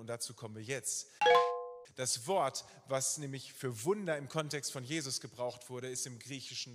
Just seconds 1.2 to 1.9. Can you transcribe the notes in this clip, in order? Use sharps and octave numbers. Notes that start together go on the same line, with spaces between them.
B4 F5 G#5 C6